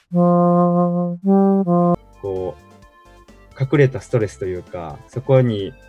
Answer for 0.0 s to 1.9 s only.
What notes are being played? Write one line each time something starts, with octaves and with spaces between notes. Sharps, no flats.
F3
G3
F3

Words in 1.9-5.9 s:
こう、隠れたストレスというか、そこに